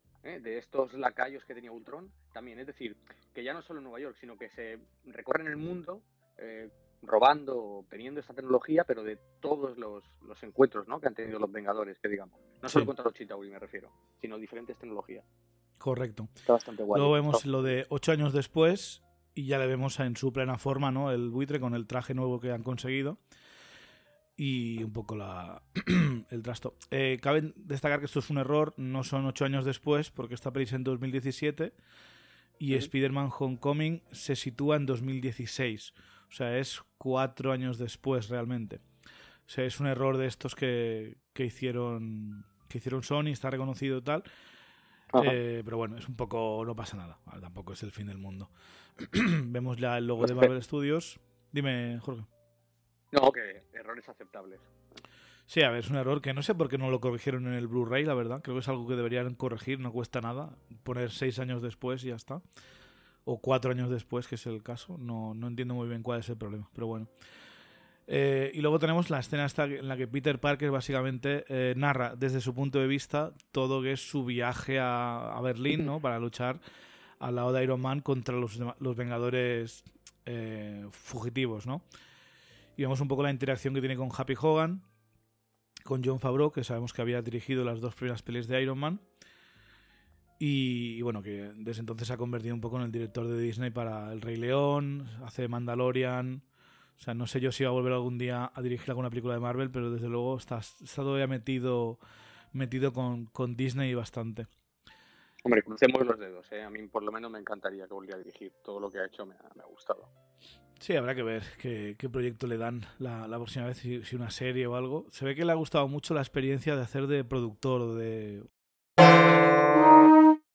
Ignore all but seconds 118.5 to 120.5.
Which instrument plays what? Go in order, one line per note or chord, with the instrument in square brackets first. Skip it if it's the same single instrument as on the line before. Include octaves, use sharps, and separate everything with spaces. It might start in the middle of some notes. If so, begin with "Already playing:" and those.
[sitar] D3 E3 C5
[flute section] D#4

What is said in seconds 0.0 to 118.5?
¿eh? de estos lacayos que tenía Ultron, también, es decir, que ya no solo en Nueva York, sino que se recorren el mundo eh, robando, teniendo esta tecnología, pero de todos los, encuentros ¿no? que han tenido los Vengadores, que digamos. No solo contra los Chitauri me refiero, sino diferentes tecnologías. Correcto. Está bastante guay. Luego vemos lo de ocho años después y ya le vemos en su plena forma, ¿no? El buitre con el traje nuevo que han conseguido y un poco la el trasto. Eh, cabe destacar que esto es un error, no son ocho años después, porque esta peli en 2017 y Spider-Man Homecoming se sitúa en 2016. O sea, es cuatro años después realmente. O sea, es un error de estos que, que hicieron que hicieron Sony, está reconocido y tal. Eh, pero bueno, es un poco. No pasa nada. tampoco es el fin del mundo. Vemos ya el logo pues de Marvel Studios. Dime, Jorge. No, que errores aceptables. Sí, a ver, es un error que no sé por qué no lo corrigieron en el Blu-ray, la verdad. Creo que es algo que deberían corregir, no cuesta nada. Poner seis años después y ya está o cuatro años después, que es el caso. No, no entiendo muy bien cuál es el problema, pero bueno. Eh, y luego tenemos la escena esta en la que Peter Parker básicamente eh, narra desde su punto de vista todo que es su viaje a, Berlín, ¿no? Para luchar al lado de Iron Man contra los, los Vengadores eh, fugitivos, ¿no? Y vemos un poco la interacción que tiene con Happy Hogan, con John Favreau, que sabemos que había dirigido las dos primeras pelis de Iron Man. Y, bueno, que desde entonces se ha convertido un poco en el director de Disney para El Rey León, hace Mandalorian. O sea, no sé yo si va a volver algún día a dirigir alguna película de Marvel, pero desde luego está, está todavía metido, metido con, con Disney bastante. Hombre, crucemos los dedos, ¿eh? A mí por lo menos me encantaría que volviera a dirigir. Todo lo que ha hecho me ha, gustado. Sí, habrá que ver qué, proyecto le dan la, próxima vez, si, una serie o algo. Se ve que le ha gustado mucho la experiencia de hacer de productor o de,